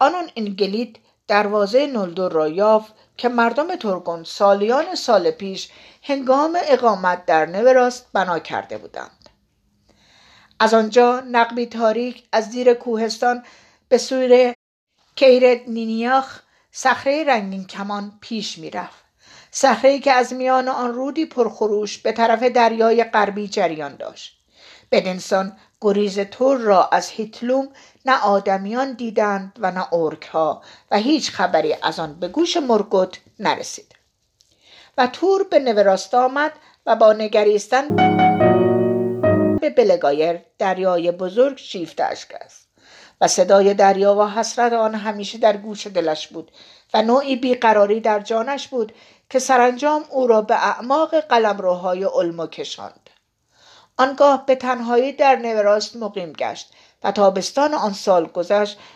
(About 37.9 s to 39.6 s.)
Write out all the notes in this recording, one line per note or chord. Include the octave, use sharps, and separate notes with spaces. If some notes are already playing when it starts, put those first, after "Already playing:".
Already playing: G#2 F3 G#3
F#5
F#5
A#2 F#3 D#5
G#2 F#3 D#5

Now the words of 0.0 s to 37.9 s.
آنون انگلید دروازه نلدور را یافت که مردم ترگون سالیان سال پیش هنگام اقامت در نوراست بنا کرده بودند. از آنجا نقبی تاریک از زیر کوهستان به سوی کیرت نینیاخ صخره رنگین کمان پیش می‌رفت. صخره که از میان آن رودی پرخروش به طرف دریای غربی جریان داشت. بدینسان گریز تور را از هیتلوم نه آدمیان دیدند و نه اورک ها و هیچ خبری از آن به گوش مرگوت نرسید. و تور به نوراست آمد و با نگریستن